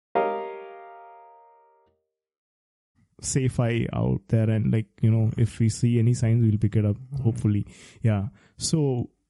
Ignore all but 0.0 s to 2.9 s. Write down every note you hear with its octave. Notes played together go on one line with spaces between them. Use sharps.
G4 A#4 C#5 D#5 F5